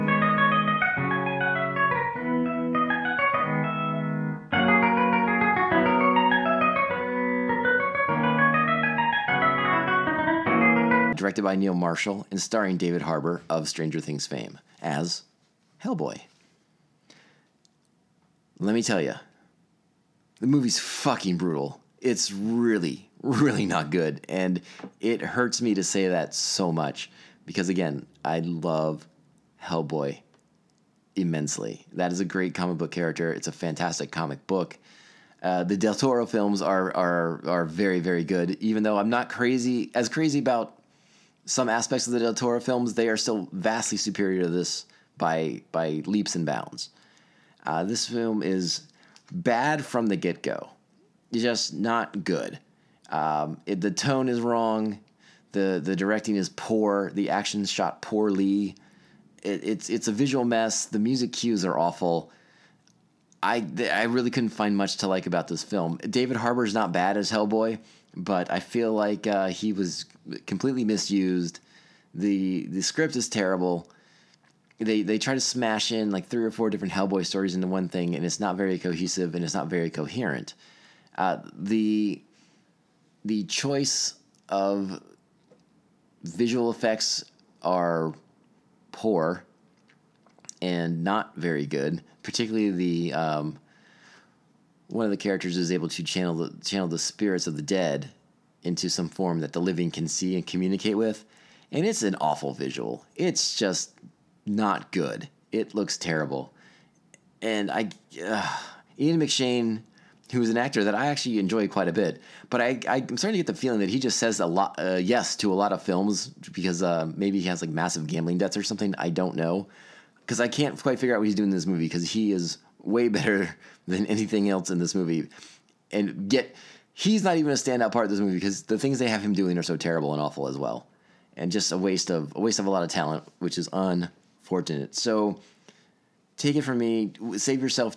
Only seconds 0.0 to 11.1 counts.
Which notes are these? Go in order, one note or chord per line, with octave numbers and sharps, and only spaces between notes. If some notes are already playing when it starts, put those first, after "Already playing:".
Already playing: D#3 G#3 B3
C#5
D#5
C#5
D#5
D#5
F#5
C#3 F#3 C#4
G#5
G#5
F#5
E5
C#5
B4
A#4
E3 B3 B4
E5
D#5
G#5
F#5
C#5
D#3 G#3 B3 D#5
E5
F#3 A#3 C#4 F#5
G#4
A#4
B4
A#4
G#4
G#4
F#4
F#3 B3 E4
A#4
C#5
A#5
G#5
E5
D#5
C#5
F#3 B3 B4
A#4
B4
C#5
C#5
D#3 A#3 C#4 A#4
B4
C#5
D#5
E5
G#5
A#5
G#5
C#3 F#3 B3 F#5
E5
G#4
F#4
E4
F#4
D#4
D#4
E4
E3 A#3 C#4 F#4
G#4
A#4
B4